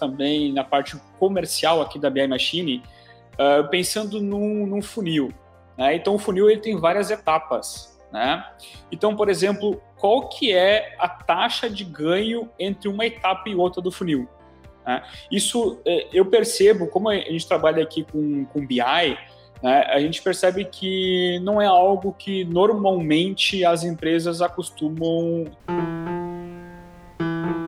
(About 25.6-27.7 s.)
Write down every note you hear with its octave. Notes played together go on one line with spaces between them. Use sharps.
F3
E3
F3
E3
F3
E3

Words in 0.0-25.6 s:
também na parte comercial aqui da BI Machine, uh, pensando num, num funil. Né? Então, o funil ele tem várias etapas. Né? Então, por exemplo, qual que é a taxa de ganho entre uma etapa e outra do funil? Né? Isso é, eu percebo, como a gente trabalha aqui com, com BI, né, a gente percebe que não é algo que normalmente as empresas acostumam estar